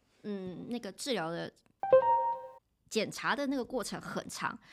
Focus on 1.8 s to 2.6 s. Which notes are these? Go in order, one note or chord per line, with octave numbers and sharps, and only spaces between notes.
G5
C5
A#5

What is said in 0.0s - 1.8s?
嗯，那个治疗的